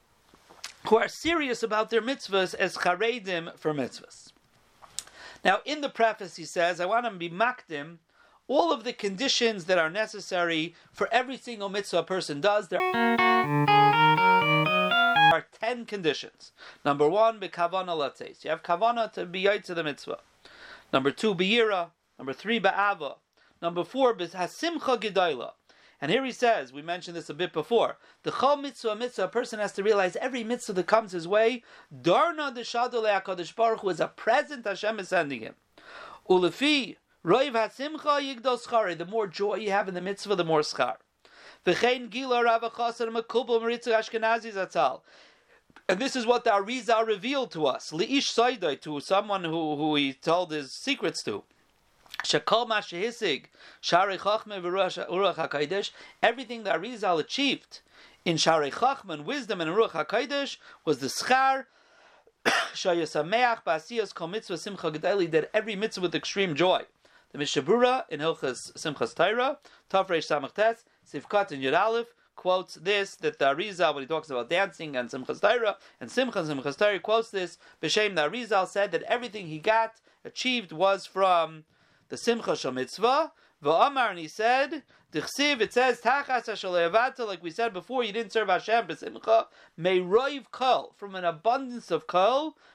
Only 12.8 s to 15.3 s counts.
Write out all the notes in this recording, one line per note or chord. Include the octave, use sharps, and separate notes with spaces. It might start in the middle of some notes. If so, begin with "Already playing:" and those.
Already playing: F#4
A#3
A#3 F#4
D3
D3 G#4
D#3 A#4
F#3 A#4
D#3 D5
F#3 D#5
B3 F5
D#3 G#5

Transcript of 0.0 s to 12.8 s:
who are serious about their mitzvahs as charedim for mitzvahs. Now, in the preface, he says, I want to be makdim all of the conditions that are necessary for every single mitzvah a person does, there